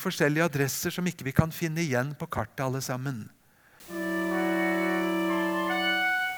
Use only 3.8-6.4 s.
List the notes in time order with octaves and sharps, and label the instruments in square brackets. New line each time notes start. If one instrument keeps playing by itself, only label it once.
[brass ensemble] F#3 E4 D5
[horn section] F#4
A5 C6
F#5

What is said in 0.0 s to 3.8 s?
forskjellige adresser som ikke vi kan finne igjen på kartet, alle sammen.